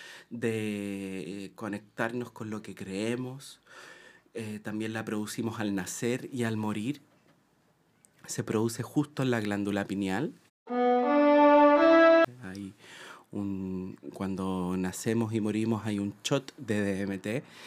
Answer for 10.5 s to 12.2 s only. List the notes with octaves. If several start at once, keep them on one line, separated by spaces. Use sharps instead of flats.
B3
D4
E4